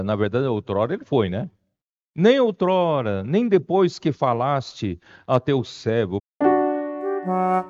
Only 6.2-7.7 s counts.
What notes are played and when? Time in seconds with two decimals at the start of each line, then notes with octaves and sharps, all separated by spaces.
6.41 D4 F#4
7.02 G4
7.24 F#3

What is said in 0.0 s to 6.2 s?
na verdade, outrora ele foi, né? Nem outrora, nem depois que falaste a teu servo,